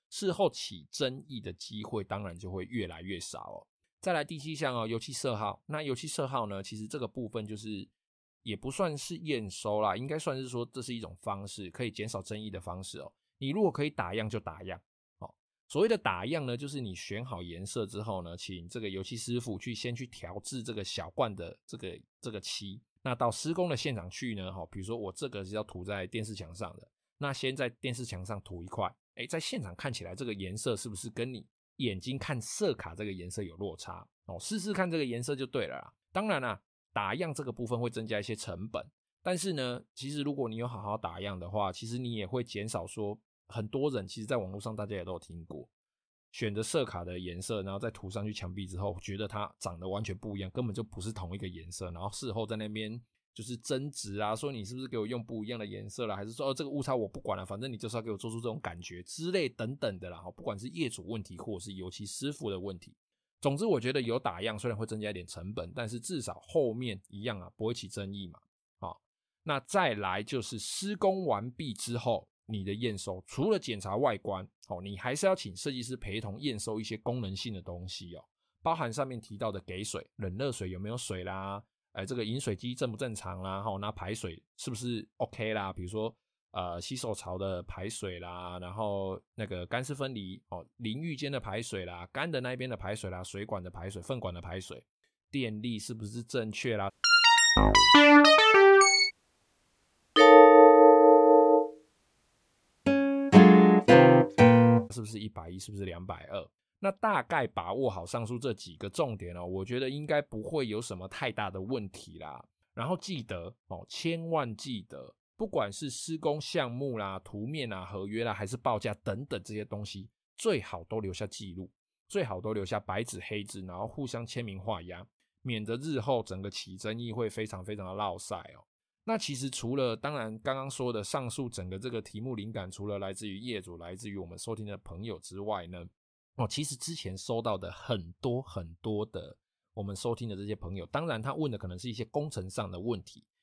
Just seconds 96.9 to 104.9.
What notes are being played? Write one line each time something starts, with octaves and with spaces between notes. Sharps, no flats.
F6
A#5
A#6
G#1
B5
D4
D#5
A4
G4
C#7
D#4 A4 A#4 C#5 F5 A5
C#4
F#3 G#3 D4 E4 F4 A4
C3 D#3 E3 C4 F4 B4
A#2 B4 G5